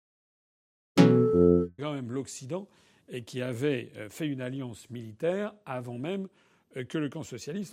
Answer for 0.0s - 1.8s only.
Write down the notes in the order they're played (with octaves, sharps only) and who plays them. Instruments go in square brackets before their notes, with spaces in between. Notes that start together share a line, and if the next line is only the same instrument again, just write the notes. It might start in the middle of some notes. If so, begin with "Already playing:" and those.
[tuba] B2 [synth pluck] E3 F#3 C#4 [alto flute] A4
[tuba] F2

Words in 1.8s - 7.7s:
quand même l'Occident qui avait euh, fait une alliance militaire avant même euh, que le camp socialiste